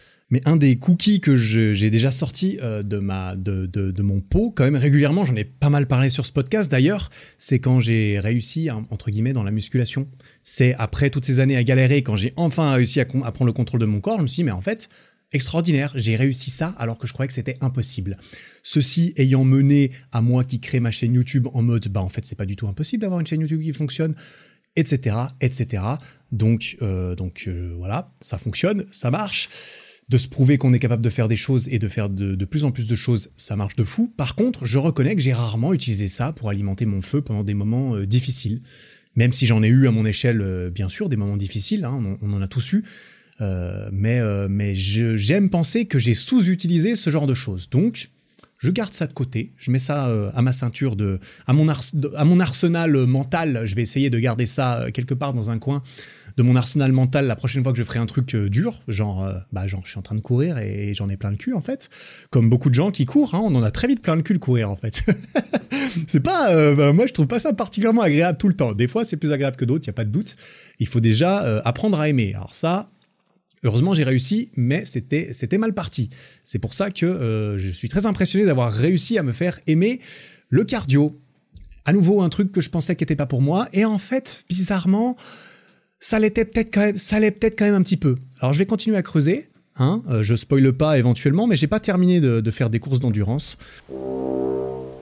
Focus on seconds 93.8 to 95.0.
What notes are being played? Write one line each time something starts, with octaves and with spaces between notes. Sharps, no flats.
C2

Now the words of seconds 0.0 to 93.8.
Mais un des cookies que j'ai déjà sorti euh, de, ma, de, de, mon pot, quand même régulièrement, j'en ai pas mal parlé sur ce podcast d'ailleurs, c'est quand j'ai réussi, entre guillemets, dans la musculation. C'est après toutes ces années à galérer, quand j'ai enfin réussi à, à, prendre le contrôle de mon corps, je me suis dit, mais en fait, extraordinaire, j'ai réussi ça alors que je croyais que c'était impossible. Ceci ayant mené à moi qui crée ma chaîne YouTube en mode bah en fait c'est pas du tout impossible d'avoir une chaîne YouTube qui fonctionne, etc. etc. Donc, euh, donc euh, voilà, ça fonctionne, ça marche. De se prouver qu'on est capable de faire des choses et de faire de, plus en plus de choses, ça marche de fou. Par contre, je reconnais que j'ai rarement utilisé ça pour alimenter mon feu pendant des moments euh, difficiles. Même si j'en ai eu à mon échelle, bien sûr, des moments difficiles, hein, on, on en a tous eu. Euh, mais euh, mais j'aime penser que j'ai sous-utilisé ce genre de choses. Donc, je garde ça de côté, je mets ça euh, à ma ceinture de, à mon, arsenal mental. Je vais essayer de garder ça quelque part dans un coin de mon arsenal mental la prochaine fois que je ferai un truc dur, genre, bah, je suis en train de courir et j'en ai plein le cul, en fait. Comme beaucoup de gens qui courent, hein, on en a très vite plein le cul de courir, en fait. c'est pas, bah, moi, je trouve pas ça particulièrement agréable tout le temps. Des fois, c'est plus agréable que d'autres, il y a pas de doute. Il faut déjà apprendre à aimer. Alors ça, Heureusement, j'ai réussi, mais c'était mal parti. C'est pour ça que je suis très impressionné d'avoir réussi à me faire aimer le cardio. À nouveau, un truc que je pensais qui n'était pas pour moi, et en fait, bizarrement, ça l'était peut-être quand même, ça l'est peut-être quand même un petit peu. Alors, je vais continuer à creuser. Hein, euh, je spoile pas éventuellement, mais j'ai pas terminé de, faire des courses d'endurance.